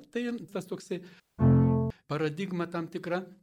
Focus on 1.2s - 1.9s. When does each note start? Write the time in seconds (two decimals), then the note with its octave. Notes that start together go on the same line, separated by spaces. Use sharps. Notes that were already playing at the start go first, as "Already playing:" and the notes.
1.39 F2 C3 A3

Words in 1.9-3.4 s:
paradigma tam tikra.